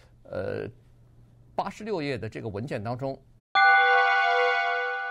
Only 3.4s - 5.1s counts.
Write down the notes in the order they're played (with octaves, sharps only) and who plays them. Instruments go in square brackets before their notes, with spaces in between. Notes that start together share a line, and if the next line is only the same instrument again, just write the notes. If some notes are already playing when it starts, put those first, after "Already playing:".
[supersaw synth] B4 F5 C#6 [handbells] G5 C7 [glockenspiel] D6 F#6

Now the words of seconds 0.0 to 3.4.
呃八十六页的这个文件当中，